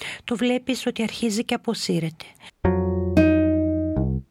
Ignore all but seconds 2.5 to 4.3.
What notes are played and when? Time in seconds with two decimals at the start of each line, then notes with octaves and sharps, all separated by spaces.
2.65 F2 F3 F#3
3.17 D#4
3.96 C2